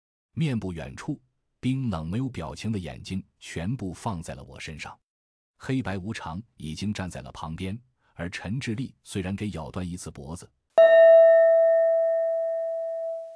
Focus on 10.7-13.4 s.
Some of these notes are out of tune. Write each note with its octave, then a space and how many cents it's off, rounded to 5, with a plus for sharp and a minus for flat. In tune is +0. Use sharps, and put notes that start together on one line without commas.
E5 +0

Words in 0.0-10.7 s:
面不远处，冰冷没有表情的眼睛全部放在了我身上。黑白无常已经站在了旁边，而陈志立虽然给咬断一次脖子，